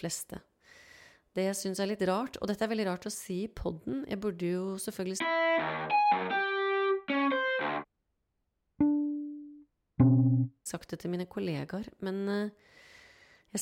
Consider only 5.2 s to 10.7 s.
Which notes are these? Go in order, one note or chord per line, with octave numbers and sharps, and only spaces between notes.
E4
D#2
G#5
F#2
G4
C#4
C5
D2
D4
B2 C4 C#4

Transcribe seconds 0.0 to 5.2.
fleste. Det jeg syns er litt rart, og dette er veldig rart å si i poden, jeg burde jo selvfølgelig